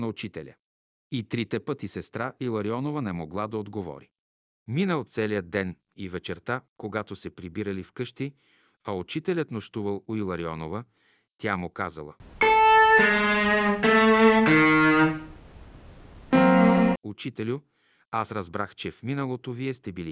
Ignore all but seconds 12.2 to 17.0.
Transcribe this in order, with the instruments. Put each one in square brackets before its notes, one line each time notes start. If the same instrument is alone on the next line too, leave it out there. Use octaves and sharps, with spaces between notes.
[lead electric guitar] A4
G#3
A3
D#3
[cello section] F#3 A#3 [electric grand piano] C4